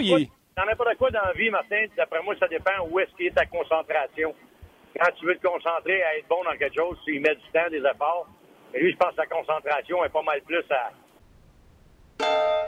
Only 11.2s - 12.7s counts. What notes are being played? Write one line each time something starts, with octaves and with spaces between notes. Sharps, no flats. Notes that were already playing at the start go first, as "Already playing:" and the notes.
A4 D#5 F5 G5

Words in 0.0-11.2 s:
Il... Dans n'importe quoi dans la vie, Martin, d'après moi, ça dépend où est-ce qu'il est ta concentration. Quand tu veux te concentrer à être bon dans quelque chose, tu y mets du temps, des efforts. Et lui, je pense que sa concentration est pas mal plus à